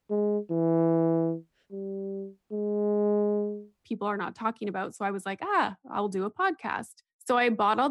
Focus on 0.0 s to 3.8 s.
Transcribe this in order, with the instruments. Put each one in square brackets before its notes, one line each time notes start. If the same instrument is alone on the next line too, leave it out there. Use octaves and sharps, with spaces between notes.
[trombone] G#3
E3
G3
G#3